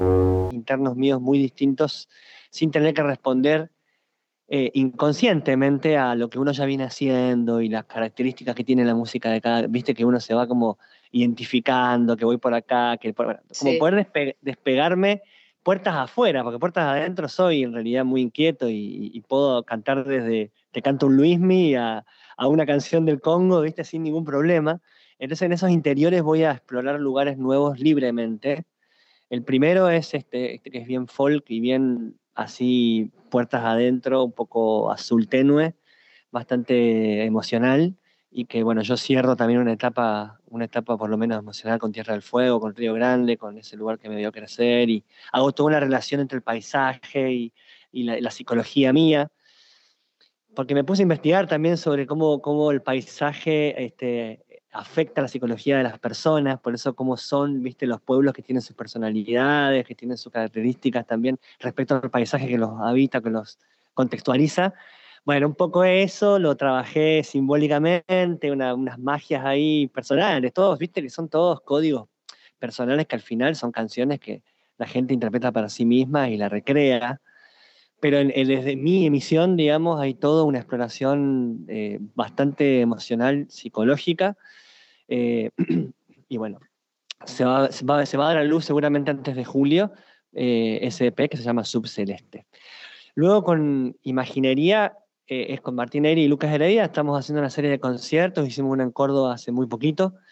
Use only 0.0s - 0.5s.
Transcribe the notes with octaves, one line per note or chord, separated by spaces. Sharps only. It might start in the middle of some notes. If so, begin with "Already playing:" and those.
Already playing: F#2